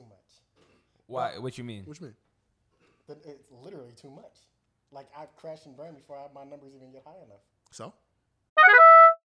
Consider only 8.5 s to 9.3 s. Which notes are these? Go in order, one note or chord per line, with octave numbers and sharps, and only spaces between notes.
D#5
F#5
G#4
B4
E5